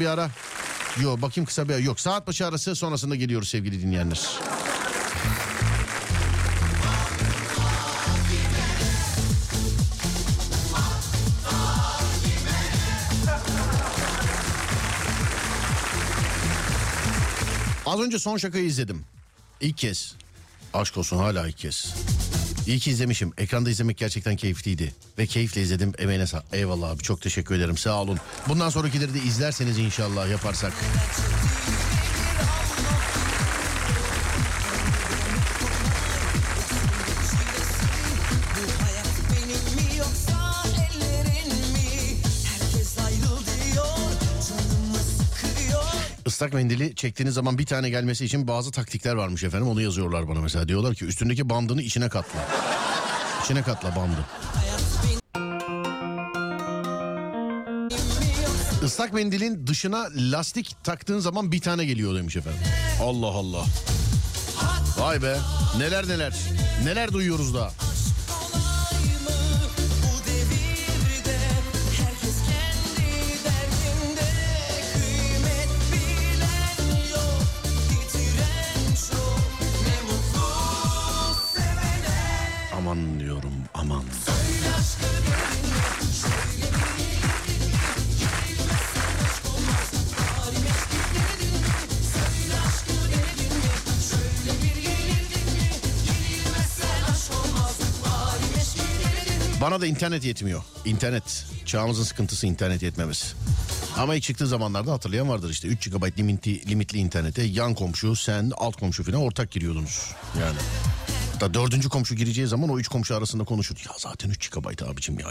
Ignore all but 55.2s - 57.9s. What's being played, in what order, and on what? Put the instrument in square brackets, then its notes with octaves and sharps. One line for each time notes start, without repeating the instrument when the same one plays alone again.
[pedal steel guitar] F3 [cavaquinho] A#4
[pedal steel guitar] F4
[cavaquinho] C5
[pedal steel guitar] F3
[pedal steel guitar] C4 [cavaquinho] A#4
[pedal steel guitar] F3
F4
[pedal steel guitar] F3 [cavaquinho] F5
[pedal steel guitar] D#4
[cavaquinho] D#5
[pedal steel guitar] F3
[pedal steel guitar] C4 [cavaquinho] D#5
[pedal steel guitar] F3
D#4
A#3
C5
A#3